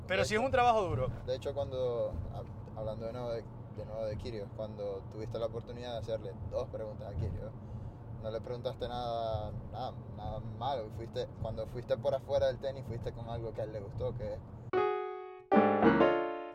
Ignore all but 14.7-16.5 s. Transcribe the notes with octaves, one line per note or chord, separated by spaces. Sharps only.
F#4 G#4
G#2 A3 D4 G4
C#2 E3 A#3 C#4 F#6
D4 F4 A4 C#5 D#5